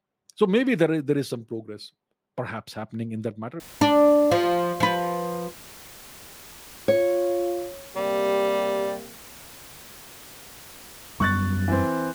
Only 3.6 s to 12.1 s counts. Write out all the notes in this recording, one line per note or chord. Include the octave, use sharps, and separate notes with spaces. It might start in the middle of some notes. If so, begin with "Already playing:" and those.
D4
F3
F3 B4
F4 C#5
C3 G3 A#3 G4
F#2 G3 B3 C#6 F#6 A6
E3 C4